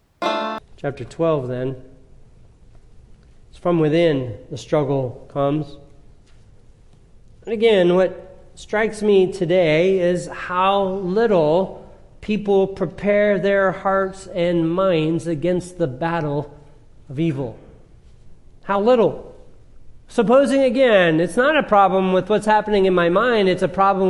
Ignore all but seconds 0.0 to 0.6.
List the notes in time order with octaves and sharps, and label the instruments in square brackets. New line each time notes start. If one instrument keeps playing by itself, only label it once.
[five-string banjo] A3 D4 F4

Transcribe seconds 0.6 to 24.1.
chapter 12 then from within the struggle comes. And again, what strikes me today is how little people prepare their hearts and minds against the battle of evil. How little. Supposing again, it's not a problem with what's happening in my mind, it's a problem